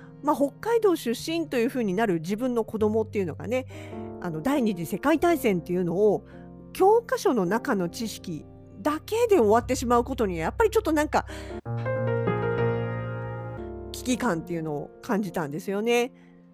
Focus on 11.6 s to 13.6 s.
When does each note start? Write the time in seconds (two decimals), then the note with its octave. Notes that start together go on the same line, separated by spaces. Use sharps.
11.66 A#2
11.86 C5
11.96 A#2
12.07 A#4
12.27 F3 G#4
12.42 A#4
12.58 A#2 A#4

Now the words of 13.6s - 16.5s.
危機感っていうのを感じたんですよね。